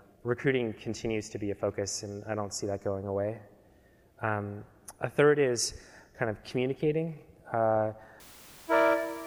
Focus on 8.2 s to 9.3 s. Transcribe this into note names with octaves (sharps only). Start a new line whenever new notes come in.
E4 A#4 D5